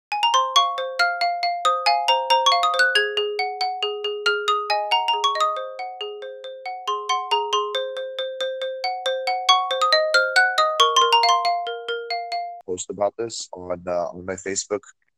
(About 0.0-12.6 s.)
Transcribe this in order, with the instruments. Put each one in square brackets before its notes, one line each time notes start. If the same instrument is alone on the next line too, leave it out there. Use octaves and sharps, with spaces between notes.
[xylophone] G#5
A#5
C5 C6
F5 C#6
C5
F5 F6
F5
F5
C5 D#6
F5 G#5
C5 A#5
C5 A#5
C#6
F5
D#6
C5
F#6
G#4 G#6
G#4
F#5
F#5
G#4
G#4
G#4 F6
G#4 D#6
D#5 G#5
F#5 A#5
A#5
G#4
C#6
D#5
D#6
C5
F#5
G#4
C5
C5
F#5
G#4 C6
F#5 C6
G#4 A#5
G#4 C6
C5
C5
C5
C5
C5
F#5
C5
F#5
F#5 C#6
C5
D#6
D#5
C5 F6
F#5 F#6
D#5 D#6
A#4 C#6
C6
A#4
A#5
F5
C6
F5
A#4
A#4
F5
F5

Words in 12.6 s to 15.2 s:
post about this on uh, on my Facebook